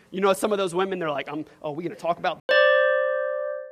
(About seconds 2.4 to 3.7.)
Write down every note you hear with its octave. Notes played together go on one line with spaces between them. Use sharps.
C5 D5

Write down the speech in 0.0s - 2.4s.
You know, some of those women, they're like, I'm, oh, we're going to talk about